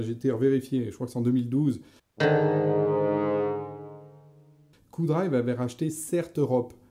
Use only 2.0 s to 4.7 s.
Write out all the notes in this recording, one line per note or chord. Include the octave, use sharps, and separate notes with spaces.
G#2 D3 D#3